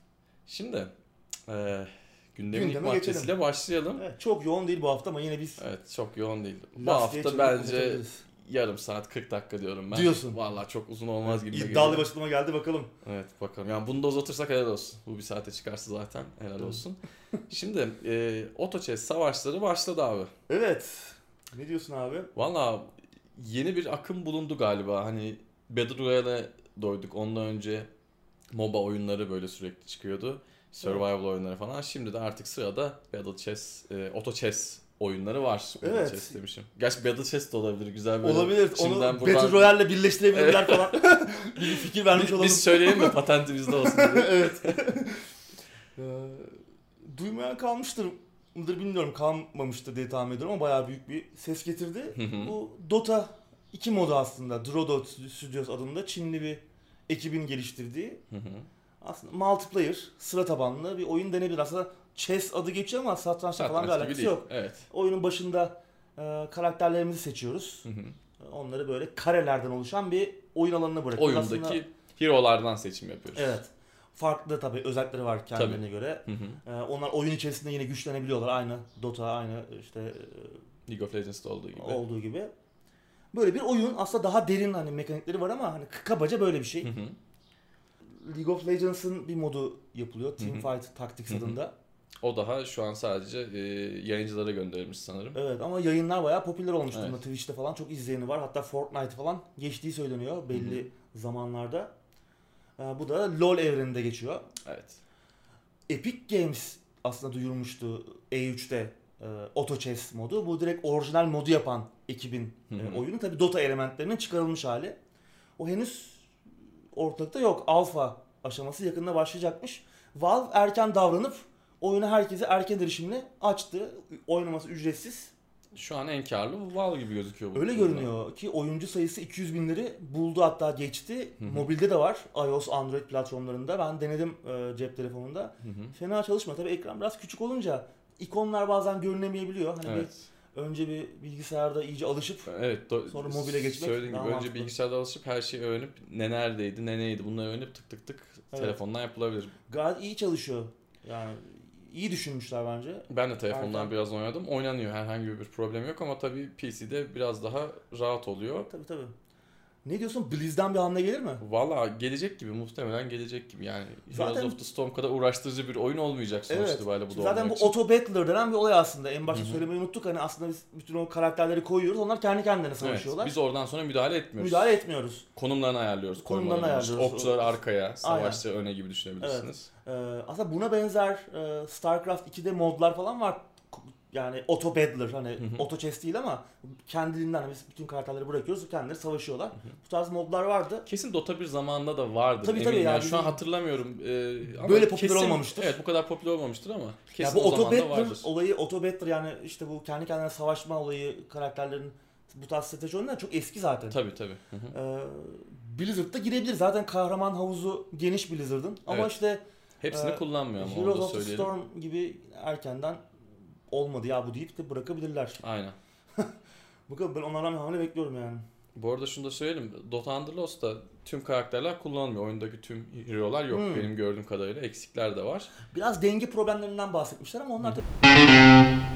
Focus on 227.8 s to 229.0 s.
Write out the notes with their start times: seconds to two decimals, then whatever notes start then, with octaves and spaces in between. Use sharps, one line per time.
228.04 C#3
228.16 D3
228.28 C3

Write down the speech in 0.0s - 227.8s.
Şimdi e, gündemin ilk Gündeme maddesiyle geçelim. başlayalım. Evet, çok yoğun değil bu hafta ama yine biz Evet çok yoğun değil. Bu hafta bence yarım saat 40 dakika diyorum ben. Diyorsun. Vallahi çok uzun olmaz gibi İddialı geliyor. bir açıklama geldi bakalım. Evet bakalım. Yani bunu da uzatırsak helal olsun. Bu bir saate çıkarsa zaten helal olsun. Şimdi e, Auto Chess savaşları başladı abi. Evet. Ne diyorsun abi? Valla yeni bir akım bulundu galiba. Hani Battle Royale'e doyduk. Ondan önce MOBA oyunları böyle sürekli çıkıyordu. Survival oyunları falan. Şimdi de artık sırada Battle Chess, e, Auto Chess oyunları var. Battle Evet. Chess demişim. Gerçi Battle Chess de olabilir. Güzel böyle. Olabilir. Onu Şimdiden Battle buradan- Royale'le birleştirebilirler falan. bir fikir vermiş Biz, olalım. biz söyleyelim mi patenti bizde olsun diye. evet. Ee, duymayan kalmıştır mıdır bilmiyorum. Kalmamıştır diye tahmin ediyorum ama bayağı büyük bir ses getirdi. Bu Dota 2 modu aslında. Drodot Studios adında Çinli bir ekibin geliştirdiği Hı hı. aslında multiplayer, sıra tabanlı bir oyun denebilir. Aslında chess adı geçiyor ama satrançla falan bir alakası değil. yok. Evet. Oyunun başında e, karakterlerimizi seçiyoruz. Hı hı. Onları böyle karelerden oluşan bir oyun alanına bırakıyoruz. Oyundaki Aslında- hero'lardan seçim yapıyoruz. evet. Farklı tabii özellikleri var kendilerine göre. Hı hı. E, onlar oyun içerisinde yine güçlenebiliyorlar. Aynı Dota, aynı işte e, League of Legends'ta olduğu gibi. olduğu gibi. Böyle bir oyun aslında daha derin hani mekanikleri var ama hani kabaca böyle bir şey. Hı hı. League of Legends'ın bir modu yapılıyor. Team Hı hı. Fight Tactics Hı hı. adında. O daha şu an sadece e, yayıncılara gönderilmiş sanırım. Evet ama yayınlar bayağı popüler olmuş durumda. Evet. Twitch'te falan çok izleyeni var. Hatta Fortnite falan geçtiği söyleniyor belli zamanlarda. Ee, bu da LoL evreninde geçiyor. Evet. Epic Games aslında duyurmuştu E3'te e, Auto Chess modu. Bu direkt orijinal modu yapan ekibin e, oyunu. Tabi Dota elementlerinin çıkarılmış hali. O henüz ortalıkta yok. Alfa aşaması yakında başlayacakmış. Valve erken davranıp oyunu herkese erken erişimle açtı. Oynaması ücretsiz. Şu an en karlı Valve gibi gözüküyor. bu Öyle durumda. görünüyor ki oyuncu sayısı 200 binleri buldu hatta geçti. Mobilde de var. iOS, Android platformlarında. Ben denedim e, cep telefonunda. Fena çalışmıyor. Tabii ekran biraz küçük olunca ikonlar bazen görünemeyebiliyor. Hani Evet. bir, önce bir bilgisayarda iyice alışıp Evet. do- Sonra mobile geçmek Söylediğin daha gibi önce bilgisayarda alışıp her şeyi öğrenip ne neredeydi ne neydi bunları öğrenip tık tık tık Evet. telefondan yapılabilir. gayet iyi çalışıyor. Yani iyi düşünmüşler bence. Ben de telefondan Erken. biraz oynadım. Oynanıyor. Herhangi bir problem yok ama tabii PC'de biraz daha rahat oluyor. Tabii tabii. Ne diyorsun? Blizz'den bir hamle gelir mi? Valla gelecek gibi muhtemelen gelecek gibi yani. Zaten- Heroes of the Storm kadar uğraştırıcı bir oyun olmayacak sonuç Evet. itibariyle bu da Zaten bu için. Auto Battler denen bir olay aslında. En başta söylemeyi unuttuk. Hani aslında biz bütün o karakterleri koyuyoruz. Onlar kendi kendine Evet, savaşıyorlar. biz oradan sonra müdahale etmiyoruz. Müdahale etmiyoruz. Konumlarını ayarlıyoruz. Konumlarını ayarlıyoruz. Okçular arkaya, savaşçı öne gibi düşünebilirsiniz. Ee, aslında buna benzer e, StarCraft 2'de modlar falan var. Yani auto battler hani Hı chess değil ama kendiliğinden biz bütün karakterleri bırakıyoruz kendileri savaşıyorlar. Bu tarz modlar vardı. Kesin Dota bir zamanında da vardı. Tabii, eminim. tabii Yani yani şu an hatırlamıyorum. Ee, ama Böyle popüler kesin- olmamıştır. Evet bu kadar popüler olmamıştır ama Ya kesin bu o da battler vardır. olayı auto battler yani işte bu kendi kendine savaşma olayı karakterlerin bu tarz strateji oyunları çok eski zaten. Tabii tabii. Hı hı. Ee, Blizzard'da girebilir. Zaten kahraman havuzu geniş Blizzard'ın. Ama Evet. işte Hepsini Ee, kullanmıyor ama Heroes of the. Storm gibi erkenden olmadı ya bu deyip de bırakabilirler. Aynen. Bakalım ben onlardan bir hamle bekliyorum yani. Bu arada şunu da söyleyelim. Dota Underlost'ta tüm karakterler kullanılmıyor. Oyundaki tüm hero'lar yok Hmm. benim gördüğüm kadarıyla. Eksikler de var. Biraz denge problemlerinden bahsetmişler ama onlar Hı hı.